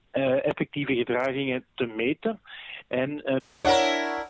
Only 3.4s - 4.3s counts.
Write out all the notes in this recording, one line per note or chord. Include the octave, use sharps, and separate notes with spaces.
D4 E4 A#4 C#5 F#5